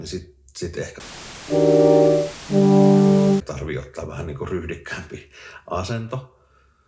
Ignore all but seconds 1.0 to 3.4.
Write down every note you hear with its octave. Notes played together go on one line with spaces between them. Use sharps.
D#3 D4 F#4 G4 A#4 D5
D3 G3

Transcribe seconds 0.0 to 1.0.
niin sitten sit ehkä